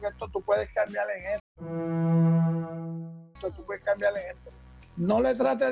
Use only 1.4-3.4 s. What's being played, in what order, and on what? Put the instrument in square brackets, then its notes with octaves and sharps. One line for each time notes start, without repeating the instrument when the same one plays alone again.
[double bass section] E3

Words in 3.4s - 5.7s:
esto, tú puedes cambiar en esto. No le trate